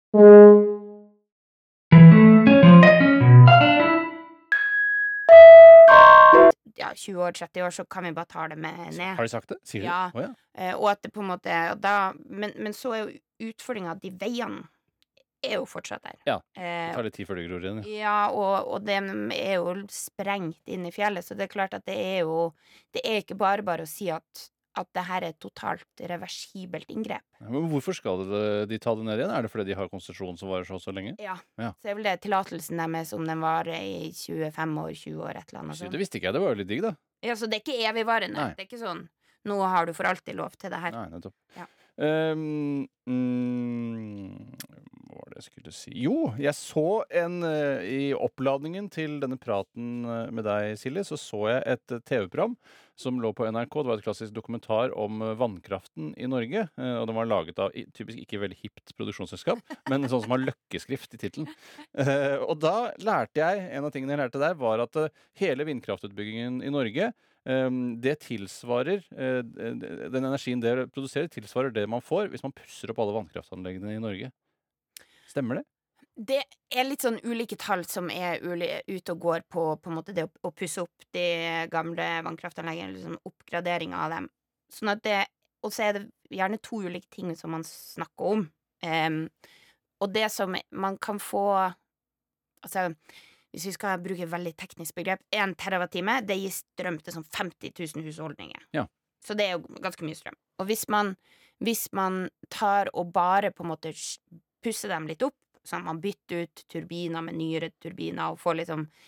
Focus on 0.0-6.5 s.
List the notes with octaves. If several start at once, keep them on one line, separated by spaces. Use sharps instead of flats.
G#3
E3
A3
C#4
F3
D#5
C#4
B2
F5
D4
E4
G#6
E5 D#6
D#5 A#5 C6 C#6 G6
E4 F#4 B4 E5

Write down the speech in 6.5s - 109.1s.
ja, 20 år, 30 år, så kan vi bare ta det med ned. Har de sagt det? Sier Ja. de det? Oh, ja. Uh, og at det på en måte da, men, men så er jo utfordringa at de veiene er jo fortsatt der. Ja, Det Eh, tar litt tid før det gror igjen. ja. og, og de er jo sprengt inn i fjellet, så det er klart at det er jo Det er ikke bare bare å si at, at det her er et totalt reversibelt inngrep. Ja, Men hvorfor skal det- de ta det ned igjen? Er det fordi de har konsesjon som varer så og så lenge? Ja. Ja. Så er vel det tillatelsen deres om den varer i 25 år, 20 år, et eller annet Så. Det visste ikke jeg. Det var jo litt digg, da. Ja, så det er ikke evigvarende. Nei. Det er ikke sånn nå har du for alltid lov til det her. Nei, nettopp. Ja. Um, mm, hva var det jeg skulle si Jo, jeg så en eh, I oppladningen til denne praten eh, med deg, Silje, så så jeg et eh, TV-program som lå på NRK. Det var et klassisk dokumentar om vannkraften i Norge. Og den var laget av typisk ikke veldig hipt produksjonsselskap, men sånn som har løkkeskrift i tittelen. Og da lærte jeg En av tingene jeg lærte der, var at hele vindkraftutbyggingen i Norge det tilsvarer Den energien det produserer, tilsvarer det man får hvis man pusser opp alle vannkraftanleggene i Norge. Stemmer det? Det er litt sånn ulike tall som er ute og går på på en måte det å, å pusse opp de gamle vannkraftanleggene, liksom oppgradering av dem. Sånn at det Og så er det gjerne to ulike ting som man snakker om. Um, og det som man kan få Altså, hvis vi skal bruke et veldig teknisk begrep, én terawattime, det gir strøm til sånn 50 000 husholdninger. Ja. Så det er jo ganske mye strøm. Og hvis man, hvis man tar og bare på en måte pusser dem litt opp, sånn at man bytter ut turbiner med nyere turbiner og får liksom